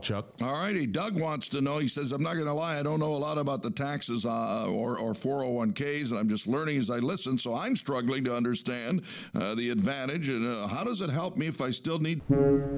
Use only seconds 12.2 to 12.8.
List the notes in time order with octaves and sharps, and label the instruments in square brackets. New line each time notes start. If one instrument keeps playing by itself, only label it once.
[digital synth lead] C#3